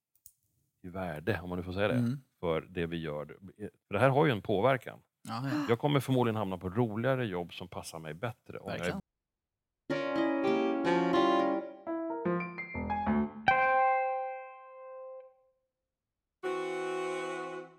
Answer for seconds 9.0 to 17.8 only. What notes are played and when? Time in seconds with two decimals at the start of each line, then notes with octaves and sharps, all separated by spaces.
9.90 C#4 F4 A#4 D5
10.16 E4 D#5
10.44 G#3 A#3 G4
10.85 F3 F#4
11.13 G3 E4 F4
11.39 A#4
11.87 E4
12.10 A#4
12.25 F3
12.40 D7
12.58 C7
12.74 E1
12.90 G#5
13.07 D2
13.48 C5 G5
16.43 E3 C4 F#4